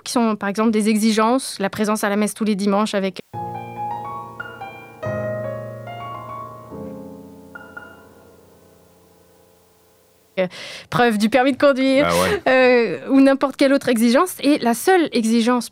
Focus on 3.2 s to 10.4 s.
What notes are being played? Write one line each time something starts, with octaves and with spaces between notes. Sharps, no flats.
A#2 F3 A#3 G#5
G5
G#5
A#5
C#6
F6
G5
A#2 G#3 C4 D#5
D#5
C#5
F5
C#6
C6
C#6
F2 C#3 G#3 C4
F6
F6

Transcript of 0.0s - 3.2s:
qui sont par exemple des exigences, la présence à la messe tous les dimanches avec